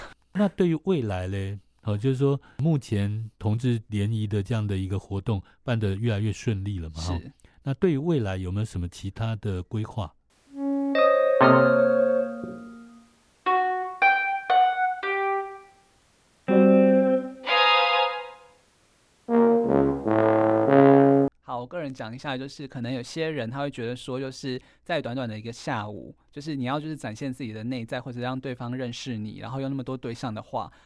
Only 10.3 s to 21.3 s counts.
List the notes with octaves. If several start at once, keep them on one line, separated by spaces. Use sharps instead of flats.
C#4
C5 C#5 D#5 D#6
C3 A#3 A4 D#5 D#6 F6
F#4
G5
F#5
G4
G3 C4 F#4 D5
B4 C5 F5 G#5 A#5 D#6
A#3
C#2
A2
C#3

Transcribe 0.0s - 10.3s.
那对于未来嘞？哦，就是说，目前同志联谊的这样的一个活动办得越来越顺利了嘛？是。那对于未来有没有什么其他的规划？